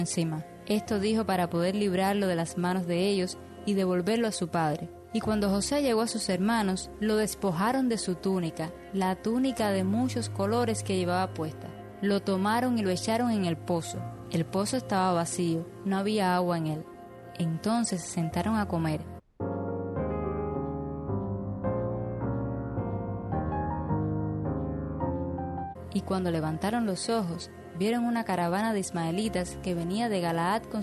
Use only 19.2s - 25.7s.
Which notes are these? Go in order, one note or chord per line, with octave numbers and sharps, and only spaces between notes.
G2 F3 A#3 C#4 G#4
A#4
D#2 D#3 G#3 C4 C5
G#4
G4
G#4
D#2 C#3 G#3
G#1 G2 G3 C4
A#1 A#2 F3 G#3 C#4 C5
C2 A#2 G3 A#3 C#4
G#1 G2 F3 A#3
F1 D#2 D#3 G3 C4 G5
G#5
A#5
G#1 G#2 D#3 A#3 A#5
D#2 C#3 G#3 C4
F2 C#3 F3 A#5
G5
G5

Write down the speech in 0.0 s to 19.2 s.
encima. Esto dijo para poder librarlo de las manos de ellos y devolverlo a su padre. Y cuando José llegó a sus hermanos, lo despojaron de su túnica, la túnica de muchos colores que llevaba puesta. Lo tomaron y lo echaron en el pozo. El pozo estaba vacío, no había agua en él. Entonces se sentaron a comer,